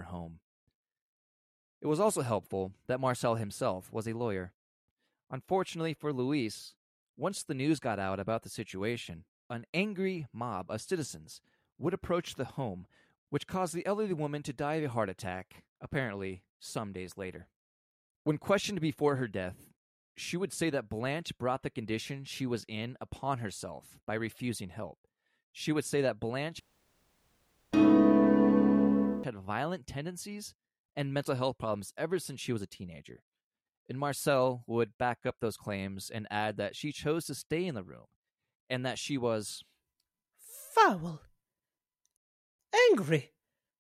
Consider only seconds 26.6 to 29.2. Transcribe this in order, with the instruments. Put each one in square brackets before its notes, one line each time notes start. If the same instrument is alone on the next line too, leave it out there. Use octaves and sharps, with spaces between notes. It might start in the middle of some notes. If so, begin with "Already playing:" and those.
[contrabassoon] C#2 [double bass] A3 B3 [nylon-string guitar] D#4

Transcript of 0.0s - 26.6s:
home. It was also helpful that Marcel himself was a lawyer. Unfortunately for Louise, once the news got out about the situation, an angry mob of citizens would approach the home, which caused the elderly woman to die of a heart attack, apparently some days later. When questioned before her death, she would say that Blanche brought the condition she was in upon herself by refusing help. She would say that Blanche